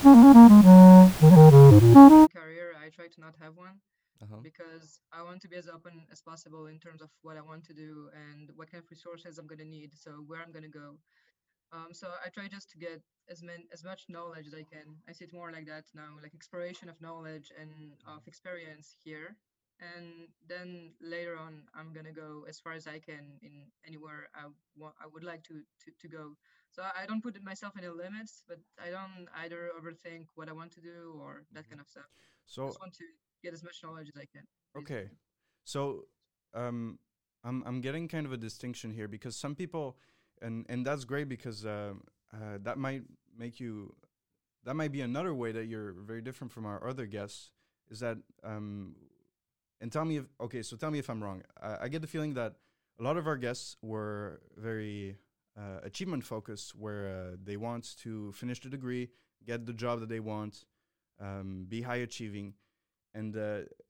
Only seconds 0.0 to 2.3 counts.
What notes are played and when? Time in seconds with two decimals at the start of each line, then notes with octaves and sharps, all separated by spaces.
0.05 C#4
0.14 A#3
0.23 C#4
0.34 A#3
0.49 G#3
0.63 F#3
1.22 D#3
1.30 F#3
1.36 D#3
1.51 C#3
1.71 G#2
1.80 A#2
1.95 C#4
2.09 D#4